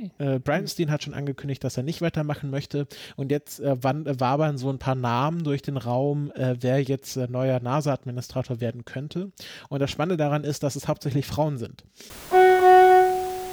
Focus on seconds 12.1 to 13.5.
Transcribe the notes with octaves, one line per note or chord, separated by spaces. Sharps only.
F#4
F#4